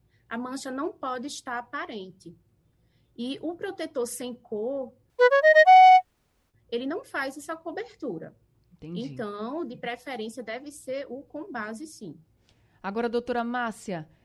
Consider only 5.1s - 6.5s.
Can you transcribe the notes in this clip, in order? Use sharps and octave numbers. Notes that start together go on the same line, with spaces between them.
B4
C#5
D#5
D#5
F#5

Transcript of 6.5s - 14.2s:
ele não faz essa cobertura. Entendi. Então, de preferência, deve ser o com base, sim. Agora, doutora Márcia,